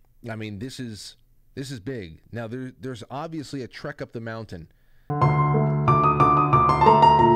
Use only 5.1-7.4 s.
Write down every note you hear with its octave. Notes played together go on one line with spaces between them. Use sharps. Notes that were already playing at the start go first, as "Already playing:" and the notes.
Already playing: D3
D2 C6
A3
D2 D6
D#6
D3 D6
D#6
D2 D6
C6
A5
A3 A#5
A#5
A#2 A#5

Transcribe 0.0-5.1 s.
I mean, this is this is big. Now there, there's obviously a trek up the mountain